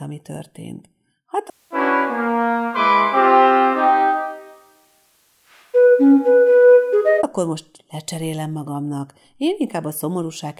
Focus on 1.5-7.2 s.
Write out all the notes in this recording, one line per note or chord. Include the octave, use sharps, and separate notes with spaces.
C#4 D4 E4 F#4 B4
A#3
G#3 E4 B4 C6 D6
C4 F4 G4
D#4 G4
B4
C#4
B4
B4
G#4
D#5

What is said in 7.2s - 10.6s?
akkor most lecserélem magamnak, én inkább a szomorúság